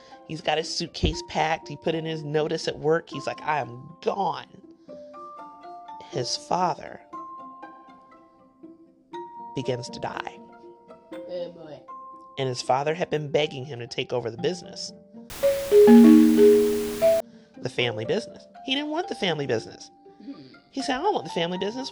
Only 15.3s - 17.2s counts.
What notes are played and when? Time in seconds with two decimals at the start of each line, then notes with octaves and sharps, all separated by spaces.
15.43 C#5
15.72 G#4
15.87 A#3
16.04 D#4
16.37 G#4
17.02 E5